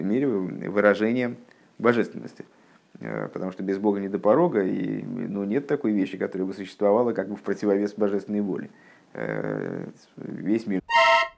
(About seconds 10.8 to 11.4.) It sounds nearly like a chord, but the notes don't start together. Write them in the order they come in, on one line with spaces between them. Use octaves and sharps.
A#5 C6 E5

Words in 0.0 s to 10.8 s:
мере выражением божественности. Э, потому что без Бога не до порога, и ну, нет такой вещи, которая бы существовала как бы в противовес божественной воле. Э, весь мир